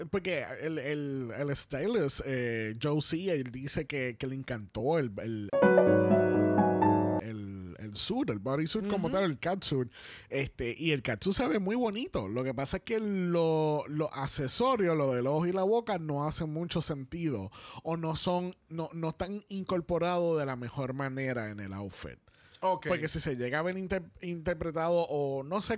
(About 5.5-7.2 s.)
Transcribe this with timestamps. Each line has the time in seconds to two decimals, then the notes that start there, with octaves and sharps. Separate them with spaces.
5.53 C#5
5.62 F#3 B4
5.77 D5
5.86 G#2 C#5
6.10 F#3 E5
6.34 G#2
6.58 F#3 G#5
6.81 G#2 A5